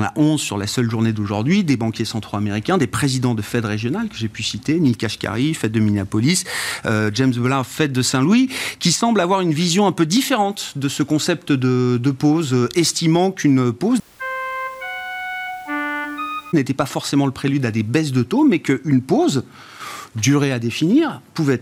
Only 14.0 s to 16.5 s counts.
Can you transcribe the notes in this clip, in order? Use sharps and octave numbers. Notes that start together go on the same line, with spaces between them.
C5
F#5
D4
D#6